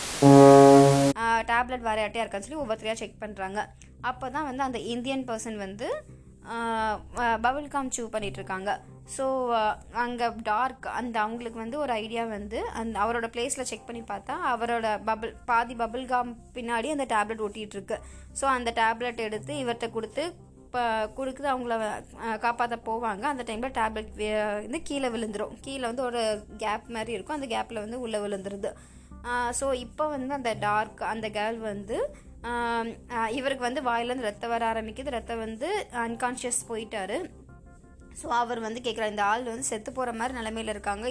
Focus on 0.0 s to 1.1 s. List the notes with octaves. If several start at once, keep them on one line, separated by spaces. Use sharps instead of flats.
C#3